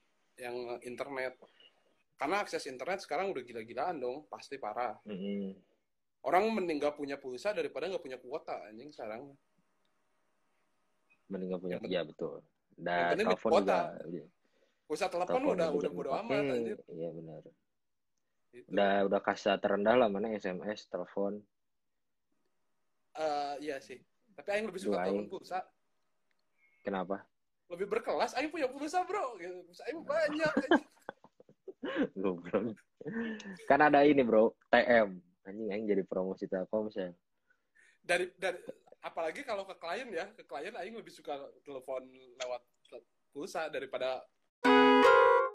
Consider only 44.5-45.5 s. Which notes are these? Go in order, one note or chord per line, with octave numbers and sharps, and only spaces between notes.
C4 G#4 B4 F#5
F#4 A#4 C5 F6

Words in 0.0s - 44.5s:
yang internet. Karena akses internet sekarang udah gila-gilaan dong. Pasti parah. Mm-mm. Orang mending gak punya pulsa daripada nggak punya kuota anjing sekarang. Mending nggak punya Yang ya betul. Dan penting telepon kuota. juga iya. pulsa telepon udah udah bodo amat anjir iya benar. Gitu. udah udah kasta terendah lah mana SMS telepon. Eh, iya sih. Tapi Aing lebih suka telepon pulsa. Kenapa? Lebih berkelas Aing punya pulsa bro. Gitu. pulsa Aing banyak goblok. Kan ada ini bro. TM anjing anjing jadi promosi Telkomsel. Dari dari apalagi kalau ke klien ya ke klien Aing lebih suka telepon lewat pulsa daripada